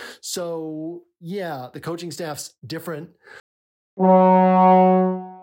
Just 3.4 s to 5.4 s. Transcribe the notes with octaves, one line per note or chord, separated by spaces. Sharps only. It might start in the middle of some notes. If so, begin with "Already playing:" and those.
F#3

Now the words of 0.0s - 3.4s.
So, yeah, the coaching staff's different,